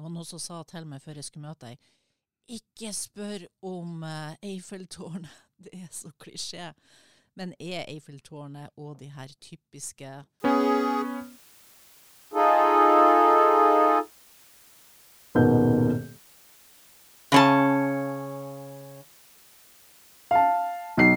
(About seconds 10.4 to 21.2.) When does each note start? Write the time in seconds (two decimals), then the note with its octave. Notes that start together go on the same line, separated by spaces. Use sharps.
10.44 B3 C#4 G#4
12.33 D#4 F4 G#4 A4
15.35 D#1 G#2 B2 A#3 B3 G6
17.32 C#3 C#4 A5
20.31 F5 A5
20.97 B1 C7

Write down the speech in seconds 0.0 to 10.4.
Noen som sa til meg før jeg skulle møte deg, ikke spør om uh, Eiffeltårnet. Det er så klisjé. Men er Eiffeltårnet og de her typiske